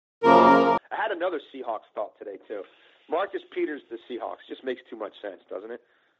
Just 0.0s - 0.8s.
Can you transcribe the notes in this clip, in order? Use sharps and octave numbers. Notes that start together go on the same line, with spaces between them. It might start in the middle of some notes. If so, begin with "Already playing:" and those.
F#2 C#3 F3 A#3 A#4
A#4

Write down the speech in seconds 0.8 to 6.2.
I had another Seahawks thought today too. Marcus Peters, the Seahawks, just makes too much sense, doesn't it?